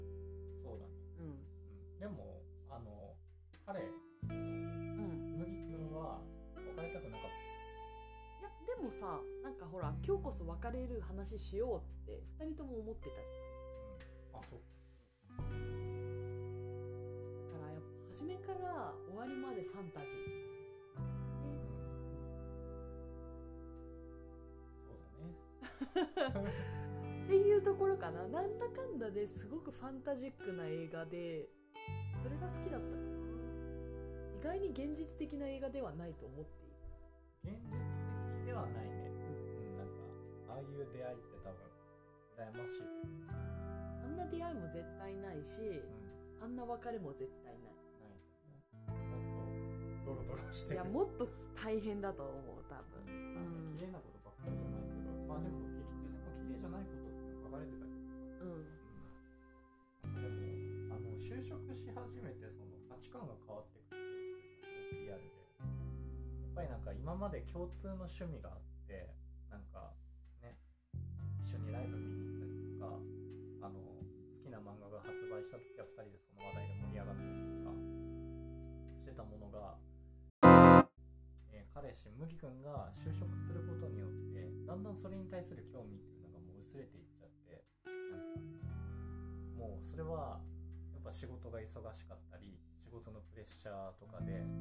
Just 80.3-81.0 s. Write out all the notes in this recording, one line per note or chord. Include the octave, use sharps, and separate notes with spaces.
F2 C3 F3 C4 D#4 B4
B4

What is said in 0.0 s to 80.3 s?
そうだね、うん。うん、でも彼うん、麦君は別れたくなかっ いやでもさなんかほら今日こそ別れる話しようって2人とも思ってたじ うん、あそう。ゃないだからやっぱ初めから終わりまでファンタジー、ねそうだね。っていうところかな。なんだかんだですごくファンタジックな映画でそれが好きだった。かな意外に現実的な映画ではないと思っている。現実的ではないね。うんなんかああいう出会いって多分羨ましい。あんな出会いも絶対ないしうん。あんな別れも絶対ない。ないもっとドロドロしてる。いやもっと大変だと思う多分。なん。か綺麗なことばっかりじゃないけど、まあでも劇中でも綺麗じゃないことって書かれてたけどさ。うん。でもあの就職し始めてその価値観が変わってリアルで。やっぱりなんか今まで共通の趣味があってなんかね 一緒にライブ見に行ったりとかあの好きな漫画が発売した時は2人でその話題で盛り上がったりとかしてたものが、